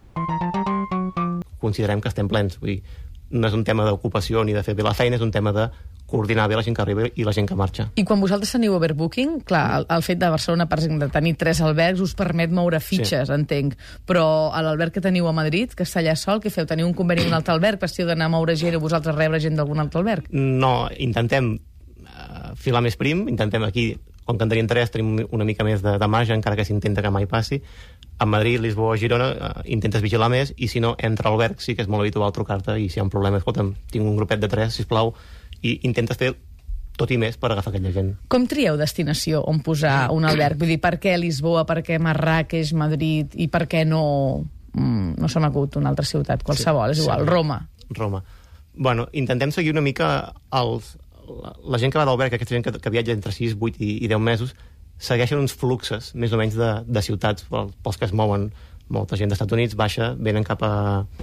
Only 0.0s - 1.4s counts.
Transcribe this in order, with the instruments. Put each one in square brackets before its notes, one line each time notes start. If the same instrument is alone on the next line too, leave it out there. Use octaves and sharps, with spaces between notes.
[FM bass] E3 [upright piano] C6
[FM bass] E3 [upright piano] A#5
[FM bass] F3 [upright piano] A5
[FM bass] G3 [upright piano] A#5
[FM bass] G3 [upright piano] C6
[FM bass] F#3 [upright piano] C#6
[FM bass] F3 [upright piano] D6